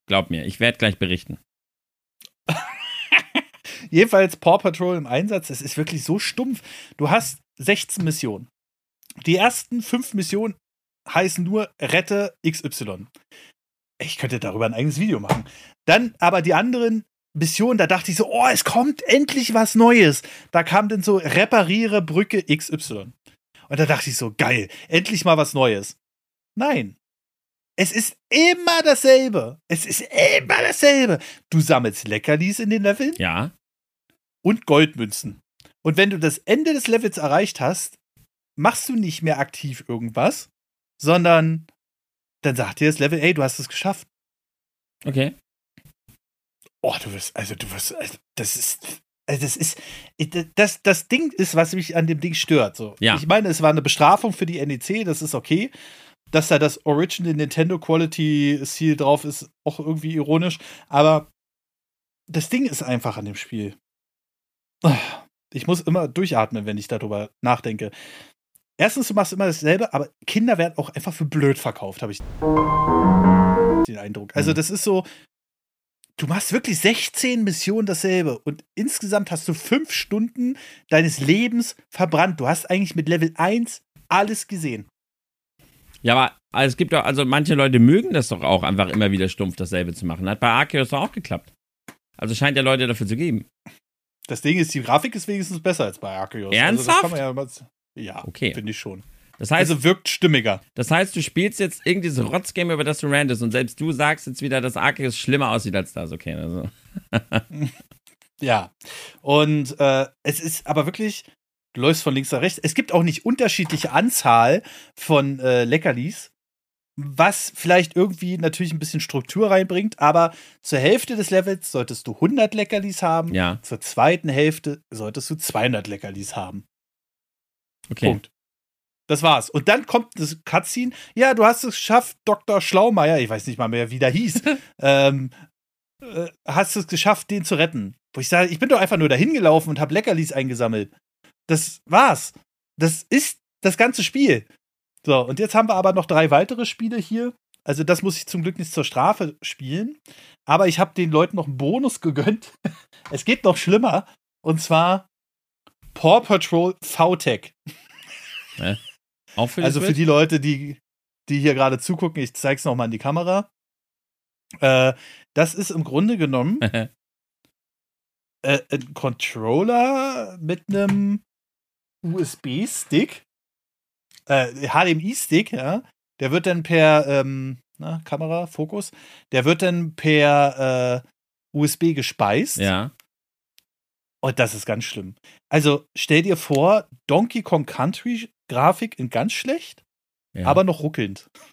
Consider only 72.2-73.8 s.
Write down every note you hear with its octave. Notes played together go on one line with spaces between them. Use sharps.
D#3
C6
E2
F#2
F#2
A#3
E4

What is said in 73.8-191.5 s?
den Eindruck. Also, Mhm. das ist so, du machst wirklich 16 Missionen dasselbe und insgesamt hast du fünf Stunden deines Lebens verbrannt. Du hast eigentlich mit Level 1 alles gesehen. Ja, aber also es gibt doch, also manche Leute mögen das doch auch, einfach immer wieder stumpf dasselbe zu machen. Hat bei Arceus doch auch geklappt. Also scheint ja Leute dafür zu geben. Das Ding ist, die Grafik ist wenigstens besser als bei Arceus. Ernsthaft? Also kann man ja, ja Okay. finde ich schon. Das heißt, Also wirkt stimmiger. das heißt, du spielst jetzt irgendwie so Rotzgame, über das du randest und selbst du sagst jetzt wieder, dass Arceus schlimmer aussieht als das. Okay, also. Ja. Und äh, es ist aber wirklich, du läufst von links nach rechts. Es gibt auch nicht unterschiedliche Anzahl von äh, Leckerlis, was vielleicht irgendwie natürlich ein bisschen Struktur reinbringt, aber zur Hälfte des Levels solltest du 100 Leckerlis haben, Ja, zur zweiten Hälfte solltest du 200 Leckerlis haben. okay. Punkt. Das war's. Und dann kommt das Cutscene. Ja, du hast es geschafft, Dr. Schlaumeier, ich weiß nicht mal mehr, wie der hieß, ähm, äh, hast es geschafft, den zu retten. Wo ich sage, ich bin doch einfach nur dahin gelaufen und habe Leckerlis eingesammelt. Das war's. Das ist das ganze Spiel. So, und jetzt haben wir aber noch drei weitere Spiele hier. Also, das muss ich zum Glück nicht zur Strafe spielen. Aber ich habe den Leuten noch einen Bonus gegönnt. es geht noch schlimmer. Und zwar Paw Patrol VTech. Auch für Also für die Leute, die, die hier gerade zugucken, ich zeige es nochmal in die Kamera. Äh, das ist im Grunde genommen äh, ein Controller mit einem USB-Stick, äh, HDMI-Stick, ja. Der wird dann per ähm, na, Kamera, Fokus, der wird dann per äh, USB gespeist. ja. Und das ist ganz schlimm. Also stell dir vor, Donkey Kong Country Grafik in ganz schlecht, ja. aber noch ruckelnd.